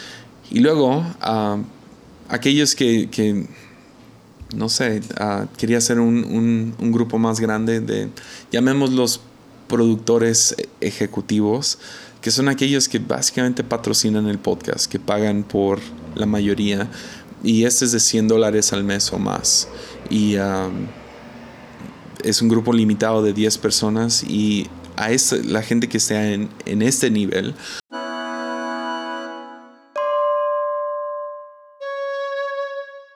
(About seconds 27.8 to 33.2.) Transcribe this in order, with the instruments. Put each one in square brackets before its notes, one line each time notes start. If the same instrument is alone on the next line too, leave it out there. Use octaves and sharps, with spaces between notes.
[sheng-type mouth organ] B3 C#4 E4 F#6
[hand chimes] D5 C6
[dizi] C#5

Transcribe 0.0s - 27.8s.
Y luego, aquellos que, no sé, quería hacer un grupo más grande de, llamémoslos productores ejecutivos, que son aquellos que básicamente patrocinan el podcast, que pagan por la mayoría. y este es de 100 dólares al mes o más. Y um, es un grupo limitado de 10 personas y a la gente que esté en, en este nivel,